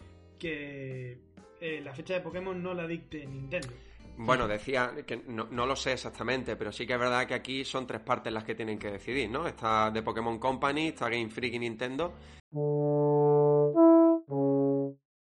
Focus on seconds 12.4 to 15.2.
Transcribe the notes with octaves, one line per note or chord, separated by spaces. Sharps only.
D3
E4
C#3